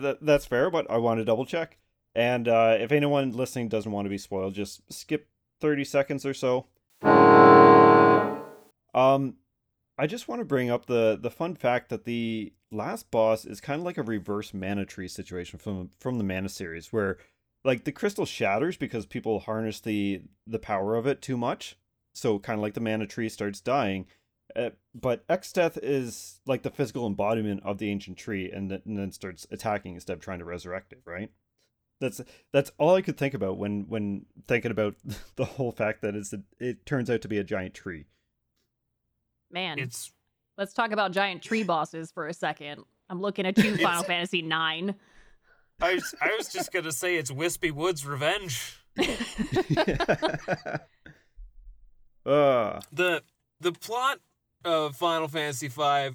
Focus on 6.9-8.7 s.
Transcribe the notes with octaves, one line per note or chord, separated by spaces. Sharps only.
F#2 A2 D3 G#3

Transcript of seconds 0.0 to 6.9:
that that's fair, but I want to double check. And uh, if anyone listening doesn't want to be spoiled, just skip thirty seconds or so.